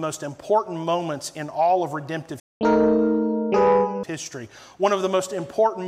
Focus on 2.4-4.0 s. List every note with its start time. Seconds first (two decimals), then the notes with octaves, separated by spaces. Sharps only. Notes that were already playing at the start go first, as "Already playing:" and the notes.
2.61 A3 D#4 A#4
3.52 G3 G#4 B4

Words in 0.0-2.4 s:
most important moments in all of redemptive